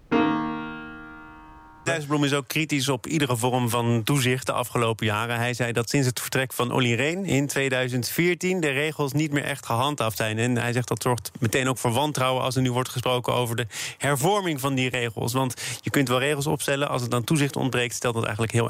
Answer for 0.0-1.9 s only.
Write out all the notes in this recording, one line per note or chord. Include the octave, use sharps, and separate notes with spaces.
D#3 A#3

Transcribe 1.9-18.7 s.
Dijsselbloem is ook kritisch op iedere vorm van toezicht de afgelopen jaren. Hij zei dat sinds het vertrek van Olly Reen in 2014 de regels niet meer echt gehandhaafd zijn. En hij zegt dat zorgt meteen ook voor wantrouwen als er nu wordt gesproken over de hervorming van die regels. Want je kunt wel regels opstellen, als het dan toezicht ontbreekt, stelt dat eigenlijk heel